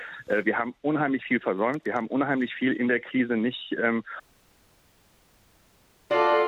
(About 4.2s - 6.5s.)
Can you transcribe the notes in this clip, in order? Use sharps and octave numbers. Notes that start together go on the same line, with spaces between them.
F4 F#4 A4 D5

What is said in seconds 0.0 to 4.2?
Äh, wir haben unheimlich viel versäumt. Wir haben unheimlich viel in der Krise nicht ähm,